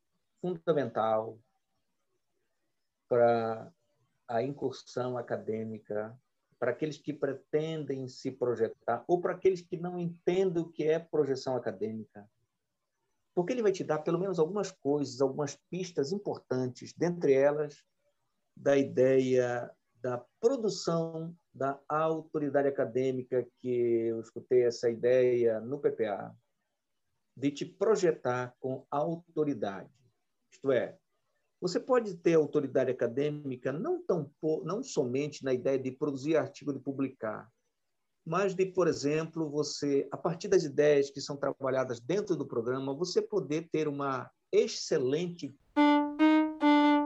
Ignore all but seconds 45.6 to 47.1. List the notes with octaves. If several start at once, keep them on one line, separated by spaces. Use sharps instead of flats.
D4
D#4
D4